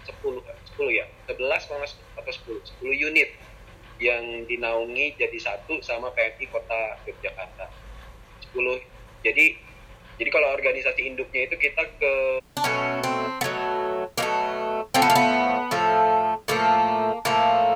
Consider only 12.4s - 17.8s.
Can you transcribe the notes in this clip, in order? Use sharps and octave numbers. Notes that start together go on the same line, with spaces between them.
D4
B2 F#3 A3 C#4
C4
B2 F#3 A3 B3
B2 F#3 A3 A#3
A2 F3 A3 C4
B3
A#3
B3
A2 F3 A3
A2 F3 A3 A#3
A2 F3 A3 A#3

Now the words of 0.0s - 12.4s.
10 10 ya 11 atau 10 10 unit yang dinaungi jadi satu sama PMI Kota Yogyakarta 10 jadi jadi kalau organisasi induknya itu kita ke